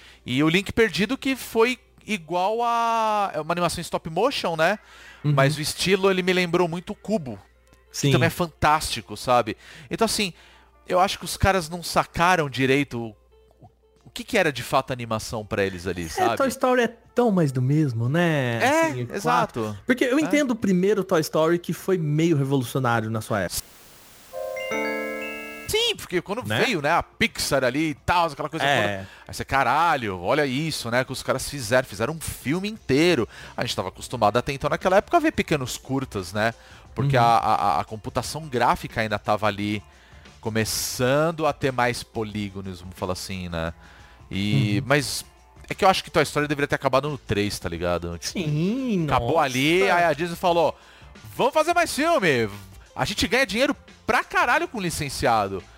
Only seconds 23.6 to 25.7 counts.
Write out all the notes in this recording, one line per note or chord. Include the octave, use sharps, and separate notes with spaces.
C5 C#5 D#5 F5
C7 F7
A3 D4 E6 C7 C#7
G#6
E7 F7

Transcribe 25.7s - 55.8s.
Sim, porque quando Né? veio, né, a Pixar ali e tal, aquela coisa É. toda. Aí você, caralho, olha isso, né, que os caras fizeram, fizeram um filme inteiro. A gente tava acostumado até então naquela época a ver pequenos curtas, né? Porque Uhum. a, a, a computação gráfica ainda tava ali começando a ter mais polígonos, vamos falar assim, né? E. Uhum. Mas. É que eu acho que Toy Story deveria ter acabado no 3, tá ligado? Tipo, Sim, Acabou nossa. ali, aí a Disney falou: Vamos fazer mais filme. A gente ganha dinheiro pra caralho com licenciado.